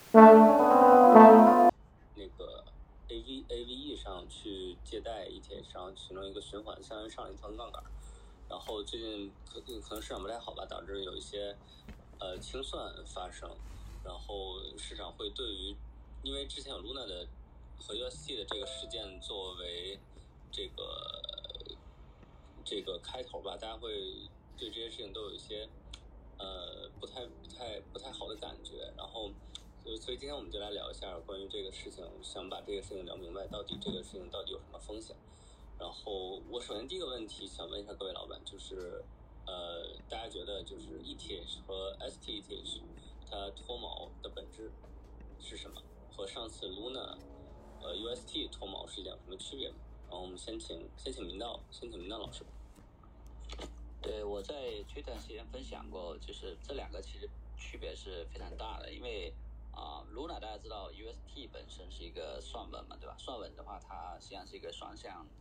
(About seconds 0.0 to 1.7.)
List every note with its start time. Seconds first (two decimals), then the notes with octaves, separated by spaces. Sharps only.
0.15 A3 D4
0.48 C#4
0.59 B3
0.70 C4
0.81 B3
0.92 F4
1.03 E4
1.14 A3 D#4
1.30 E4
1.47 F4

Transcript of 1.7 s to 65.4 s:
那个 A V A V E 上去借贷 E T H，然后形成一个循环，相当于上了一层杠杆。然后最近可可能市场不太好吧，导致有一些呃清算发生，然后市场会对于 因为之前有 Luna 的 和 UST 的这个事件作为 这个这个开头吧，大家会对这些事情都有一些呃不太不太不太好的感觉，然后所以所以今天我们就来聊一下关于这个事情，想把这个事情聊明白，到底这个事情到底有什么风险。然后我首先第一个问题想问一下各位老板，就是 呃，大家觉得就是 ETH 和 STETH 它脱锚的本质是什么？和上次 Luna 呃 UST 脱锚是一件有什么区别吗？然后我们先请先请明道，先请明道老师。对，我在 Twitter 之前分享过，就是这两个其实区别是非常大的，因为 啊、l u n a 大家知道 UST 本身是一个算稳嘛，对吧？算稳的话，它实际上是一个双向